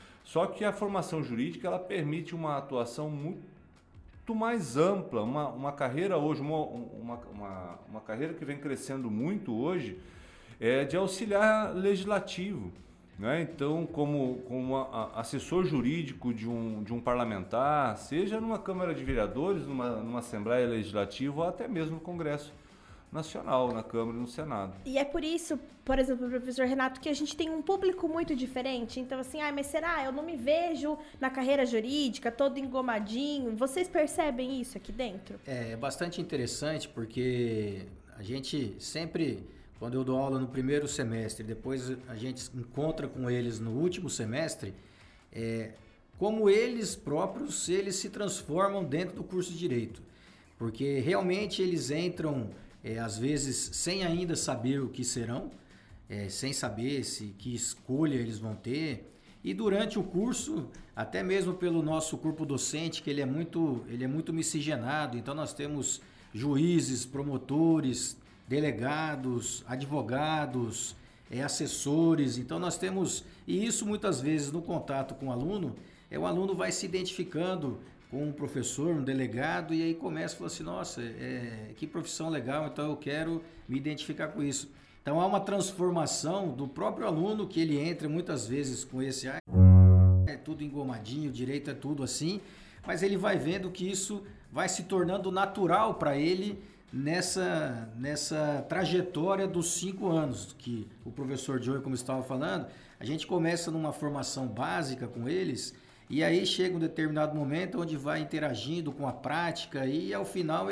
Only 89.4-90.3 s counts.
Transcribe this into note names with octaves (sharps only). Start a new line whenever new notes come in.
F#2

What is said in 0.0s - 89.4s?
só que a formação jurídica ela permite uma atuação muito mais ampla, uma, uma carreira hoje, uma, uma, uma, uma carreira que vem crescendo muito hoje, é de auxiliar legislativo. Né? Então, como, como assessor jurídico de um, de um parlamentar, seja numa Câmara de Vereadores, numa, numa Assembleia Legislativa ou até mesmo no Congresso Nacional, na Câmara e no Senado. E é por isso, por exemplo, professor Renato, que a gente tem um público muito diferente. Então, assim, ah, mas será? Eu não me vejo na carreira jurídica, todo engomadinho. Vocês percebem isso aqui dentro? É, é bastante interessante porque a gente sempre quando eu dou aula no primeiro semestre, depois a gente encontra com eles no último semestre, é, como eles próprios eles se transformam dentro do curso de direito, porque realmente eles entram é, às vezes sem ainda saber o que serão, é, sem saber se que escolha eles vão ter. E durante o curso, até mesmo pelo nosso corpo docente, que ele é muito, ele é muito miscigenado, então nós temos juízes, promotores, delegados, advogados, é, assessores. Então nós temos, e isso muitas vezes no contato com o aluno, é o aluno vai se identificando com um professor, um delegado, e aí começa a falar assim, nossa, é, que profissão legal, então eu quero me identificar com isso. Então há uma transformação do próprio aluno que ele entra muitas vezes com esse, ah,